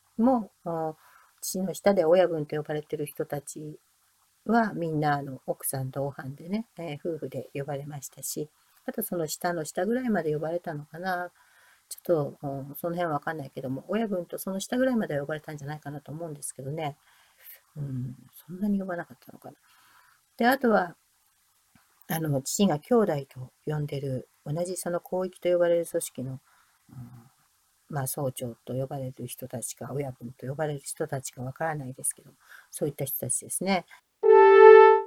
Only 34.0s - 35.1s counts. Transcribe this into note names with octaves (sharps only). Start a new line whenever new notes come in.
G4 A4